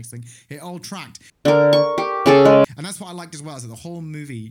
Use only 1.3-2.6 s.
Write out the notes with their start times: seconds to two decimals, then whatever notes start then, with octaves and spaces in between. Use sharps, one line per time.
1.45 D3 A#4
1.73 C#6
1.98 G4
2.26 C#3 G#4 A4
2.45 G#3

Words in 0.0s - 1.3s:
next thing. It all tracked,